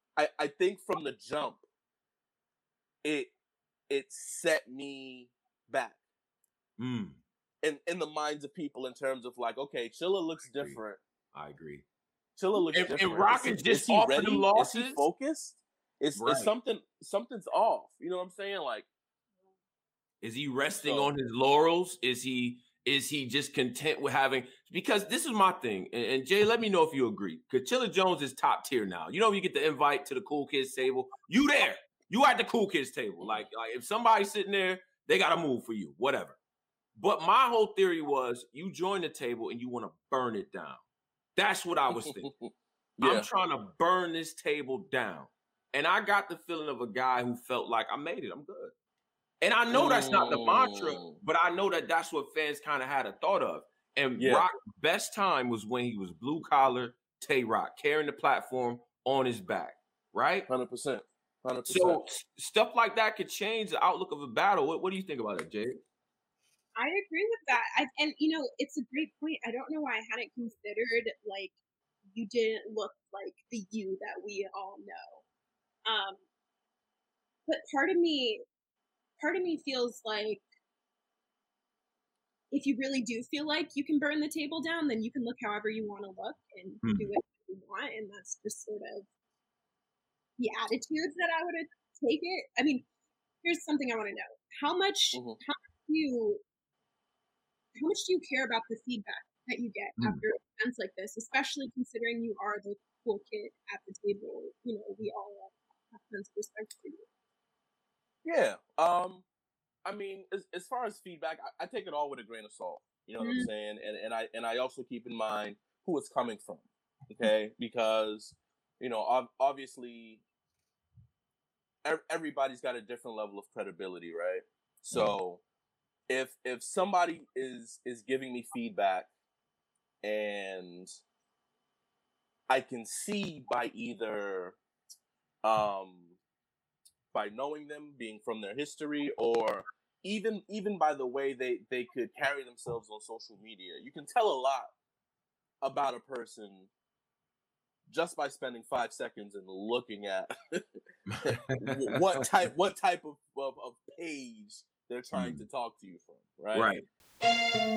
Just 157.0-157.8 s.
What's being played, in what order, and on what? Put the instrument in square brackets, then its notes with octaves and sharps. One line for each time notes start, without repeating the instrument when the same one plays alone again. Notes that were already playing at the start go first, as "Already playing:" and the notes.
[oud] A#3 [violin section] F5
[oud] A3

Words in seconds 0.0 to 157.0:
I, I think from the jump, it it set me back. Mm. In in the minds of people in terms of like, okay, Chilla looks I different. I agree. Chilla looks and, different. And Rock is, is just off the losses. Is he focused? It's, right. it's something something's off. You know what I'm saying? Like, is he resting so, on his laurels? Is he is he just content with having? Because this is my thing, and, and Jay, let me know if you agree. Because Chilla Jones is top tier now. You know, you get the invite to the cool kids table. You there? You at the cool kids table? Like, like if somebody's sitting there, they got to move for you. Whatever. But my whole theory was you join the table and you want to burn it down. That's what I was thinking. yeah. I'm trying to burn this table down. And I got the feeling of a guy who felt like I made it. I'm good. And I know that's not the mantra, mm. but I know that that's what fans kind of had a thought of. And yeah. Rock's best time was when he was blue collar, Tay Roc, carrying the platform on his back, right? 100%. 100%. So stuff like that could change the outlook of a battle. What, what do you think about it, Jay? I agree with that. I, and, you know, it's a great point. I don't know why I hadn't considered, like, you didn't look like the you that we all know. Um, but part of me part of me feels like if you really do feel like you can burn the table down, then you can look however you want to look and mm. do what you want. And that's just sort of the attitude that I would take it. I mean, here's something I want to know. How much mm-hmm. how much do you how much do you care about the feedback that you get mm. after events like this, especially considering you are the cool kid at the table? You know, we all have tons of respect for you. Yeah. Um I mean, as, as far as feedback, I, I, take it all with a grain of salt. You know what mm-hmm. I'm saying? And and I and I also keep in mind who it's coming from. Okay, because you know, obviously, everybody's got a different level of credibility, right? So, if if somebody is is giving me feedback, and I can see by either um by knowing them, being from their history, or even even by the way they they could carry themselves on social media you can tell a lot about a person just by spending five seconds and looking at what type what type of, of, of page they're trying mm. to talk to you from right right